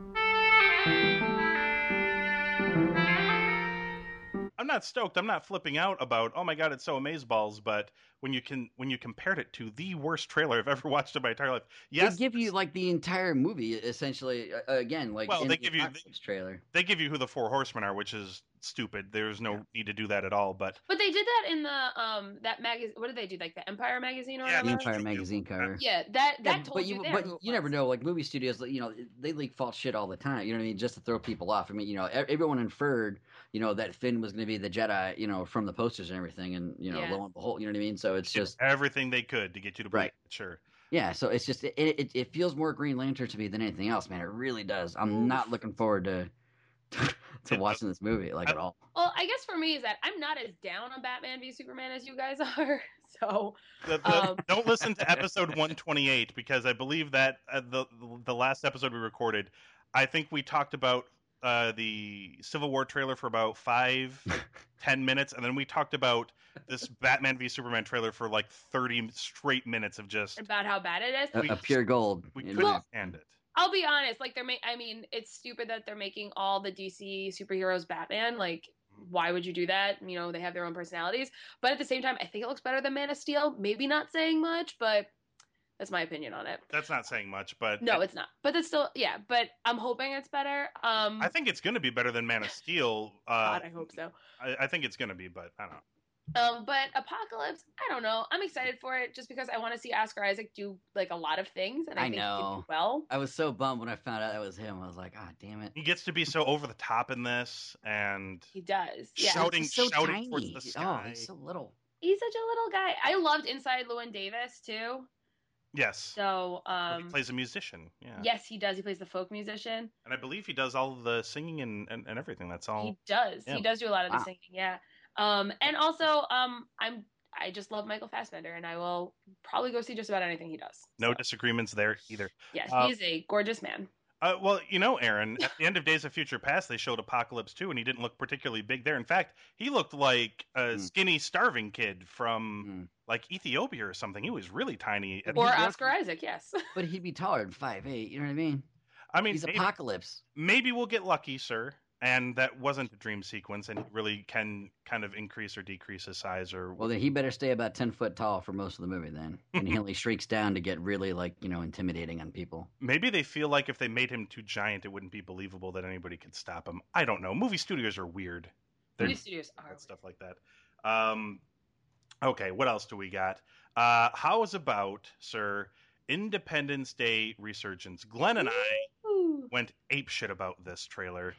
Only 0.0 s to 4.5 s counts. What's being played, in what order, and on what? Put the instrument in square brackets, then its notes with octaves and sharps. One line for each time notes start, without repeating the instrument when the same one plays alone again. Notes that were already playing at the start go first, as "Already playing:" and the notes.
Already playing: [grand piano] G3
[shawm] A4
A4
A4
G4
F4
G4
[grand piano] E3
G3
A3
[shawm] E4
D4
[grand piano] G3
G3
F3
E3
F3
[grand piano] F3 [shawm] E4
[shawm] F4
G4
A4
A#4
[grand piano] G3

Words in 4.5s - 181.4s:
I'm not stoked. I'm not flipping out about. Oh my god, it's so amazeballs. But when you can when you compared it to the worst trailer I've ever watched in my entire life, yes, they give you like the entire movie essentially. Uh, again, like Well, they the give you- Apocalypse trailer. they give you who the four horsemen are, which is stupid. There's no need to do that at all. But But they did that in the um that magazine. What did they do? Like the Empire magazine or Yeah, whatever. Empire magazine cover. Yeah, that that Yeah, told but you, you, but you never know. Like movie studios, you know, they leak false shit all the time. You know what I mean? Just to throw people off. I mean, you know, e- everyone inferred, you know, that Finn was going to be the Jedi, you know, from the posters and everything, and you know, Yeah. lo and behold, you know what I mean? So it's just, everything they could to get you to believe Right. it. Sure. yeah. So it's just, it, it, it feels more Green Lantern to me than anything else, man. It really does. I'm not looking forward to to watching this movie like at all. Well, I guess for me is that I'm not as down on Batman v Superman as you guys are. So The, the, Um. don't listen to episode 128 because I believe that uh, the the last episode we recorded, I think we talked about uh, the Civil War trailer for about five, ten minutes, and then we talked about this Batman v Superman trailer for like 30 straight minutes of just about how bad it is. A, We- a pure gold. we couldn't know? stand it. I'll be honest, like they're ma- I mean, it's stupid that they're making all the DC superheroes Batman. Like, why would you do that? You know, they have their own personalities. But at the same time, I think it looks better than Man of Steel. Maybe not saying much, but that's my opinion on it. That's not saying much, but No, it's not. But that's still yeah, but I'm hoping it's better. Um I think it's going to be better than Man of Steel. Uh, God, I hope so. I, I think it's going to be, but I don't know. Um, but Apocalypse, I don't know. I'm excited for it just because I want to see Oscar Isaac do like a lot of things, and I, I think he know. can do well. I was so bummed when I found out that was him. I was like, ah, damn it. He gets to be so over the top in this, and He does. Yeah, Shouting- so shouting tiny. towards the sky. Oh, he's so little. he's such a little guy. I loved Inside Llewyn Davis too. yes, So, um, he plays a musician. Yeah. yes, he does. He plays the folk musician. And I believe he does all the singing and, and, and everything. That's all. He does. Yeah. He does do a lot of the singing. Yeah. Um, and also, um, I'm I just love Michael Fassbender, and I will probably go see just about anything he does. no So, disagreements there either. yes, uh, he is a gorgeous man. Uh, well, you know, Aaron, at the end of Days of Future Past, they showed Apocalypse 2, and he didn't look particularly big there. In fact, he looked like a Hmm. skinny, starving kid from Hmm. like Ethiopia or something. He was really tiny. And Or he- Oscar Isaac, yes. But he'd be taller than five eight. You know what I mean? I mean, He's maybe, apocalypse. maybe we'll get lucky, sir. And that wasn't a dream sequence, and he really can kind of increase or decrease his size. Or Well, then he better stay about ten foot tall for most of the movie. Then, and he only shrieks down to get really like you know intimidating on people. maybe they feel like if they made him too giant, it wouldn't be believable that anybody could stop him. I don't know. Movie studios are weird. They're Movie studios are. and stuff like that. Um, okay, what else do we got? Uh, how is about, sir, Independence Day resurgence? Glenn and I Ooh. went ape shit about this trailer.